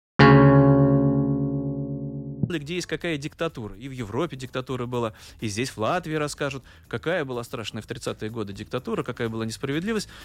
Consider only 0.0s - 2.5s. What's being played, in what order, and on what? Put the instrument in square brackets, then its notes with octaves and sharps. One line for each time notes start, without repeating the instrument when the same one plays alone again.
[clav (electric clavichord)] D2 C#3 C#4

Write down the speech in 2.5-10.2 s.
ли где есть какая диктатура. И в Европе диктатура была, и здесь в Латвии расскажут, какая была страшная в 30-е годы диктатура, какая была несправедливость.